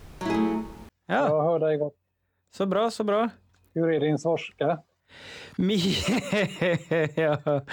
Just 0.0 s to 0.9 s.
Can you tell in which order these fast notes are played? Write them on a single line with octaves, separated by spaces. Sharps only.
F#3 E4 G#4 A3